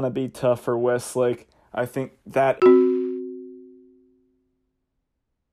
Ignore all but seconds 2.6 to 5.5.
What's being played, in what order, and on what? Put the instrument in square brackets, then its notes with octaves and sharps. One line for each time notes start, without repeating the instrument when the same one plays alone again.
[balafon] C4 F#4